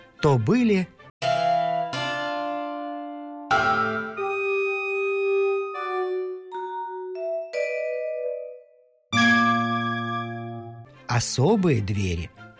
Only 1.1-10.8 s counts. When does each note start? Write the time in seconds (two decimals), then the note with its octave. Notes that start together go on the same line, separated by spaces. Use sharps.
1.22 E3 F5
1.93 D4 F4
3.51 A2 G4 G5 E6 F6
4.18 G4 D#6
5.74 F#4 D5
6.52 F#4 A#5
7.15 E5
7.53 B4 D5 D#5
9.13 A#2 D6 G#6